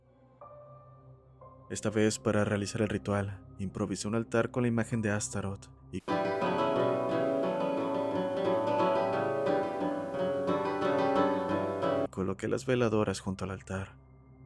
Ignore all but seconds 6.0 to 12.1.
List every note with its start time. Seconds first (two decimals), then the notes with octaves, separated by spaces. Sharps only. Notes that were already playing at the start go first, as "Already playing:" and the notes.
6.08 G2 E3 G3 G4 B4
6.25 G4 B4
6.41 C#3 F#3 B3 D4
6.58 C#4 E4
6.76 B2 G3
7.09 C#3 E3 G3
7.43 C#3 F#3 A3 C#4
7.60 G3 B3
7.77 A2 F#3 A3
7.94 G3
8.11 G2 F#3
8.37 G3
8.45 A2 F#3 A3
8.67 B3 D4
8.78 A2 F#3 C#4 E4
8.95 G4 B4
9.13 C#3 G3
9.46 G2 E3 G3 G4 B4
9.63 G4 B4
9.80 G2 F#3
10.14 C#3 F#3
10.47 G2 D3 G3 F#4 A4
10.65 G4 B4
10.81 C#3 G3 F#4 A4
10.98 G4 B4
11.15 G2 F#3 F#4 A4
11.49 G2 E3 G3
11.82 C#3 E3 G3 E4 G4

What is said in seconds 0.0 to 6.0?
Esta vez, para realizar el ritual, improvisé un altar con la imagen de Astaroth y